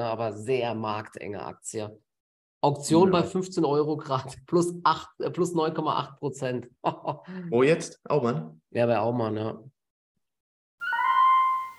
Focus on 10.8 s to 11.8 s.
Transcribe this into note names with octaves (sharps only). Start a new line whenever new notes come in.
F6
F#6
A#5
B5
C6